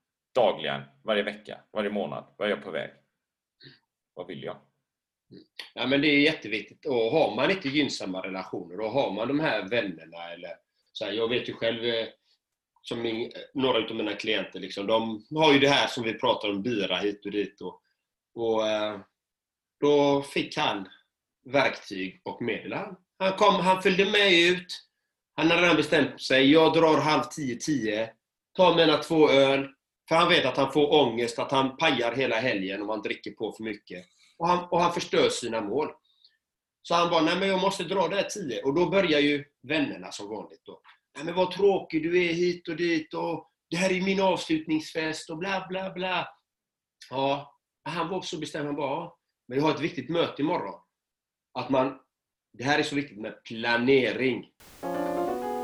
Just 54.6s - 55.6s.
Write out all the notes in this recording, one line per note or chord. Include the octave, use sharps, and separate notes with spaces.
F3 C#4
D4
D4
F4
B3 F#4
G#4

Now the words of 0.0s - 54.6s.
dagligen, varje vecka, varje månad. Vad är jag på väg? Vad vill jag? Ja, men det är jätteviktigt. Och har man inte gynnsamma relationer och har man de här vännerna eller så här, Jag vet ju själv, eh, som min, några av mina klienter, liksom, de har ju det här som vi pratar om, bira hit och dit. Och, och, eh, då fick han verktyg och medel. Han, han, kom, han följde med ut. Han hade redan bestämt sig. Jag drar halv tio, tio. Tar mina två öl. För han vet att han får ångest, att han pajar hela helgen om han dricker på för mycket. Och han, och han förstör sina mål. Så han bara, nej men jag måste dra det här tio. Och då börjar ju vännerna som vanligt då. Nej men vad tråkig du är hit och dit och det här är min avslutningsfest och bla bla bla. Ja, han var också bestämd. Han bara, ja, men jag har ett viktigt möte imorgon. Att man, det här är så viktigt med planering.